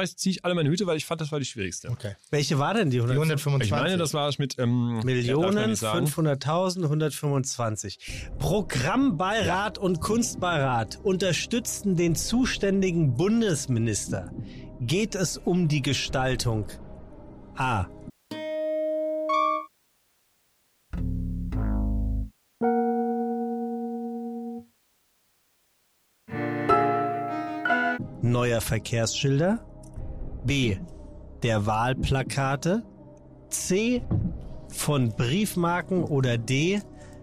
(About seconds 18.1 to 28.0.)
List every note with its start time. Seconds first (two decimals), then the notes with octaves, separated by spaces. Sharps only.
18.31 D#4
19.29 C#6 D6
20.93 D1 F3
21.52 G#1 D#2
22.61 A#3 A#4 F#5
26.29 A#2 D3
26.69 G#4 F5 E6
27.29 D#4
27.65 B3 E4 F5 F#6